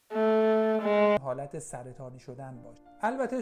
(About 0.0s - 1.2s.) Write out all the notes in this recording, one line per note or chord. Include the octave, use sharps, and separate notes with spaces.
A3
G#3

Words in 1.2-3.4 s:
حالت سرطانی شدن باشه. البته